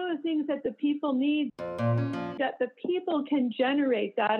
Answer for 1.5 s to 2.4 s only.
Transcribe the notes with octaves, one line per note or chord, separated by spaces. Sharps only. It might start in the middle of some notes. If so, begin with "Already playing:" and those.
F2
A#2
C#4
F3